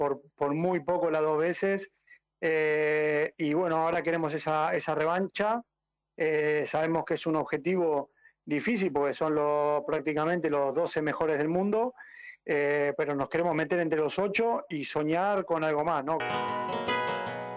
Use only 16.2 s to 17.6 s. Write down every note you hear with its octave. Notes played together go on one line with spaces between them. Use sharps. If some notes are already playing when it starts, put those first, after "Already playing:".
Already playing: B2 D#4 F#4 G#4 A#4
G#3 B3
B2
F#3 A#3
B2 G#4 B4
F#3 A#3
B2